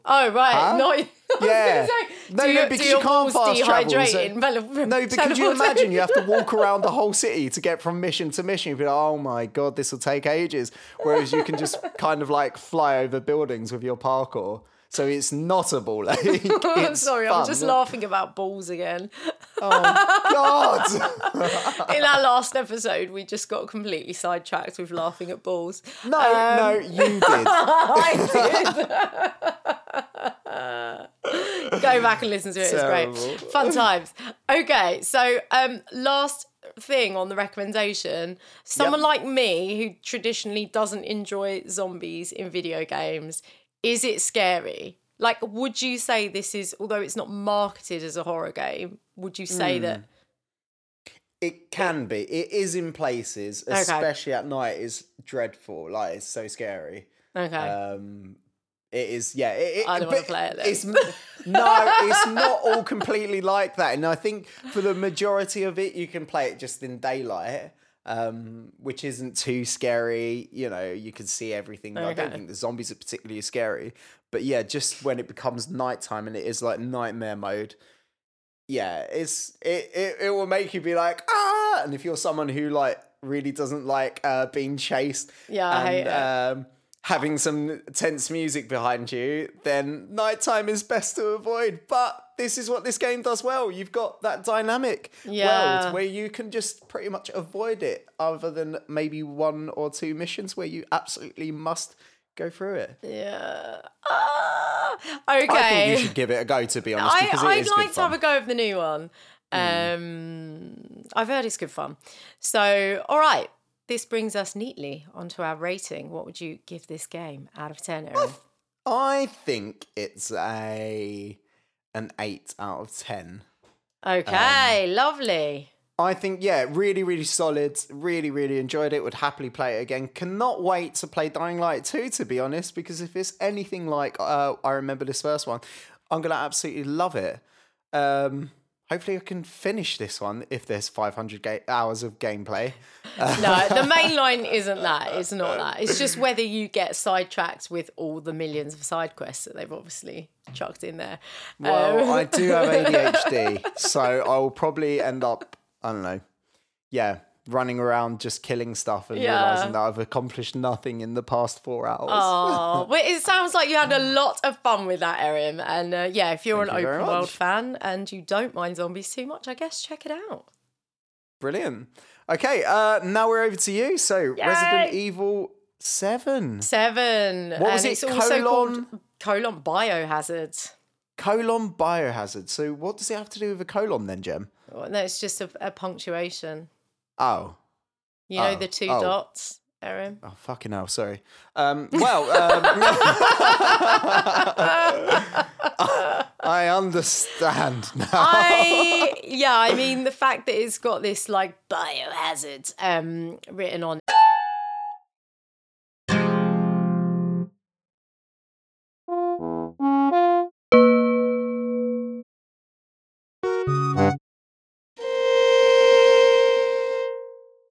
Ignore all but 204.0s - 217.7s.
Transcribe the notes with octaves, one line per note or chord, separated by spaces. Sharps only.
F#5 G#5 A5
C3 F3 G#3
F4
E2
C#4
F4
A#3 B4
F#4 A#4
C#3 D#6
G2 F#5
A#4 C5